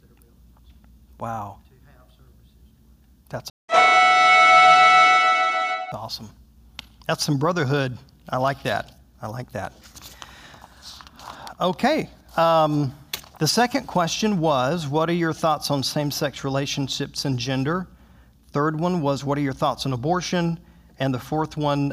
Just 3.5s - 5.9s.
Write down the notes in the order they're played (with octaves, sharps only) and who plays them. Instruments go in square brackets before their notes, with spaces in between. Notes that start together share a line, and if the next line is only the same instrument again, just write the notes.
[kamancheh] E5 F#5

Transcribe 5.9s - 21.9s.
awesome. That's some brotherhood. I like that. I like that. Okay. Um, the second question was What are your thoughts on same sex relationships and gender? Third one was What are your thoughts on abortion? And the fourth one,